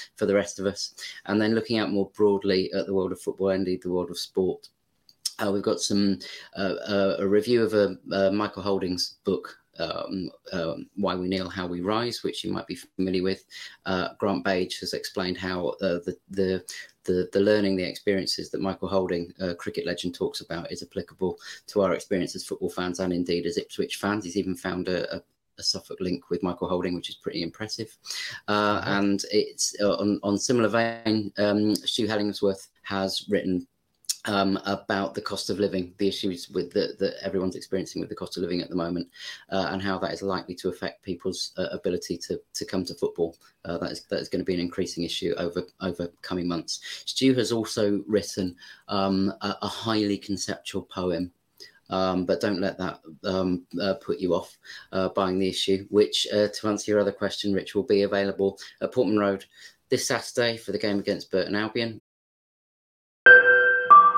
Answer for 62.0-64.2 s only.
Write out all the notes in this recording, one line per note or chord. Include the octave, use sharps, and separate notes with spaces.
B4 G6
D6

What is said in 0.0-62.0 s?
for the rest of us. And then looking out more broadly at the world of football, indeed the world of sport. Uh, we've got some uh, uh a review of a uh, Michael Holding's book um, um, Why We Kneel, How We Rise, which you might be familiar with. Uh, Grant Bage has explained how uh, the, the, the, the, learning, the experiences that Michael Holding, uh, cricket legend, talks about is applicable to our experience as football fans and indeed as Ipswich fans. He's even found a, a a Suffolk link with Michael Holding, which is pretty impressive. Uh, mm-hmm. And it's uh, on, on similar vein, um, Stu Hellingsworth has written um, about the cost of living, the issues with the, that everyone's experiencing with the cost of living at the moment, uh, and how that is likely to affect people's uh, ability to, to come to football. Uh, that is that is going to be an increasing issue over over coming months. Stu has also written um, a, a, highly conceptual poem. Um, but don't let that um, uh, put you off uh, buying the issue, which, uh, to answer your other question, Rich, will be available at Portman Road this Saturday for the game against Burton Albion.